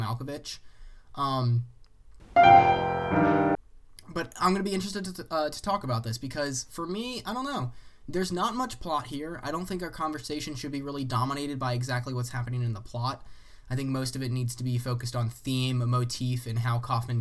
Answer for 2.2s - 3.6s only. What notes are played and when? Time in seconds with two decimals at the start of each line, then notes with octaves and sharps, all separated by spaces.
2.36 F5
2.43 F1 F2 C3 G5
3.11 G2 D#3 G3 D4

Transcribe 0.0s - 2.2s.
Malkovich. Um,